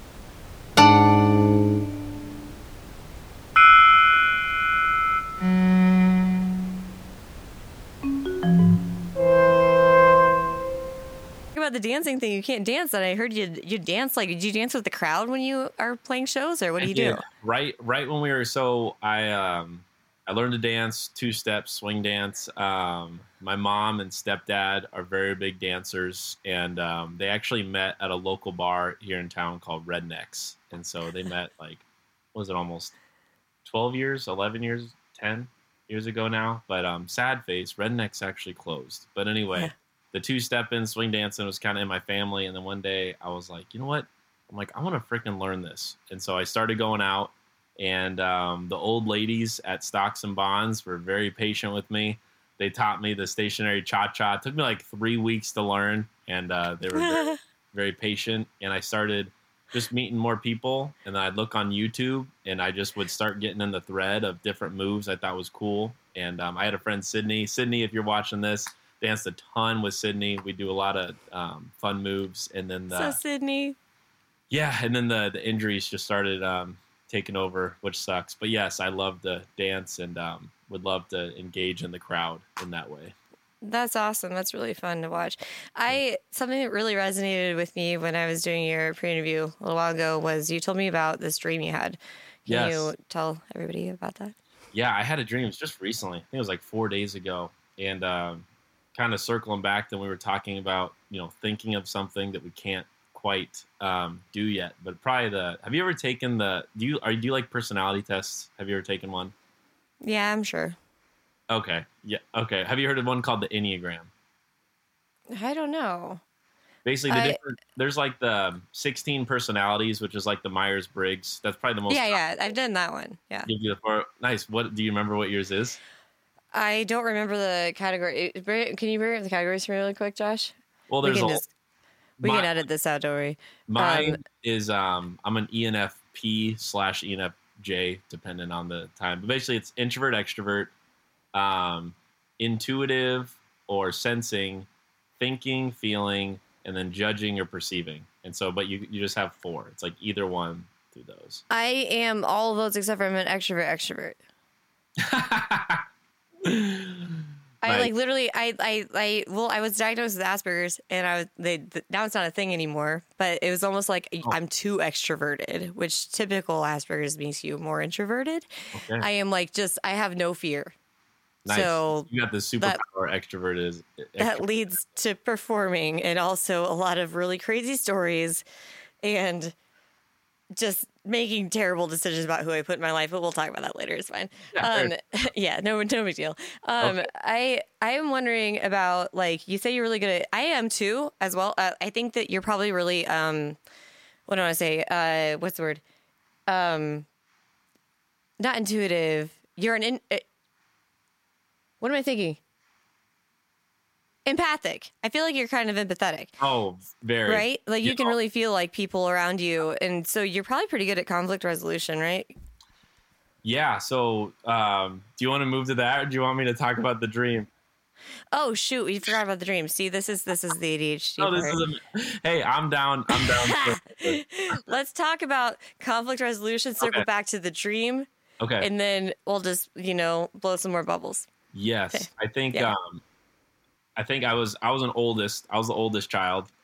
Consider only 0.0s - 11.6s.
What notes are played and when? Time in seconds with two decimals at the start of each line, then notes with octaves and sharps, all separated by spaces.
0.77 G#2 D4 F#5
3.56 E6 F#6 C7 D7 D#7
5.40 F#3
8.03 C#4
8.26 F#4
8.43 F3
8.59 G#2
9.18 E3 C5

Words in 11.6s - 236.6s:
about the dancing thing. You can't dance, and I heard you you dance like. Did you dance with the crowd when you are playing shows, or what do you do? Right, right when we were so I um I learned to dance two steps, swing dance. Um, my mom and stepdad are very big dancers, and um, they actually met at a local bar here in town called Rednecks. And so they met like, was it almost 12 years, 11 years, 10 years ago now? But um, sad face, Rednecks actually closed. But anyway, the two step in swing dancing was kind of in my family. And then one day I was like, you know what? I'm like, I want to freaking learn this. And so I started going out and um, the old ladies at Stocks and Bonds were very patient with me. They taught me the stationary cha cha. It took me like three weeks to learn, and uh, they were very, very patient. And I started just meeting more people, and then I'd look on YouTube, and I just would start getting in the thread of different moves I thought was cool. And um, I had a friend, Sydney. Sydney, if you're watching this, danced a ton with Sydney. We do a lot of um, fun moves, and then the, so Sydney. Yeah, and then the the injuries just started um, taken over, which sucks. But yes, I love to dance and um, would love to engage in the crowd in that way. That's awesome. That's really fun to watch. I something that really resonated with me when I was doing your pre-interview a little while ago was you told me about this dream you had. Can yes. you tell everybody about that? Yeah, I had a dream. It was just recently. I think it was like four days ago, and um, kind of circling back. Then we were talking about you know thinking of something that we can't quite um, do yet, but probably the. Have you ever taken the? Do you are do you like personality tests? Have you ever taken one? Yeah, I'm sure. Okay. Yeah. Okay. Have you heard of one called the Enneagram? I don't know. Basically, the there's like the 16 personalities, which is like the Myers Briggs. That's probably the most. Yeah, yeah, I've done that one. Yeah. Give you the four. Nice. What do you remember? What yours is? I don't remember the category. Can you bring up the categories for me really quick, Josh? Well, there's we can, a, just, we my, can edit this out, don't worry. Mine um, is um, I'm an ENFP slash ENFJ, depending on the time. But basically, it's introvert, extrovert, um, intuitive or sensing, thinking, feeling, and then judging or perceiving. And so, but you you just have four. It's like either one through those. I am all of those except for I'm an extrovert, extrovert. I like literally, I, I, I, well, I was diagnosed with Asperger's, and I was they now it's not a thing anymore. But it was almost like oh. I'm too extroverted, which typical Asperger's makes you more introverted. Okay. I am like just I have no fear. Nice. So you got the superpower that, extrovert is extrovert. that leads to performing and also a lot of really crazy stories and just making terrible decisions about who I put in my life, but we'll talk about that later. It's fine. Yeah, um, yeah no, no big deal. Um, okay. I I am wondering about like you say you're really good at. I am too as well. Uh, I think that you're probably really um, what do I want to say? Uh, what's the word? Um, not intuitive. You're an in, uh, what am I thinking? Empathic. I feel like you're kind of empathetic. Oh, very. Right? Like you can really feel like people around you. And so you're probably pretty good at conflict resolution, right? Yeah. So um, do you want to move to that or do you want me to talk about the dream? Oh shoot, we forgot about the dream. See, this is this is the ADHD. Oh, this is a, hey, I'm down. I'm down. Let's talk about conflict resolution. Circle okay. back to the dream. Okay. And then we'll just you know blow some more bubbles. Yes, I think. Yeah. Um, I think I was I was an oldest. I was the oldest child,